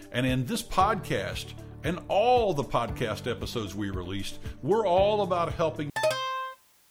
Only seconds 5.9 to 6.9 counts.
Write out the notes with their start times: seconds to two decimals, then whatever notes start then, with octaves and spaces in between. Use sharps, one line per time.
5.96 A5
6.03 D#5
6.11 C5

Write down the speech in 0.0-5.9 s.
And in this podcast, and all the podcast episodes we released, we're all about helping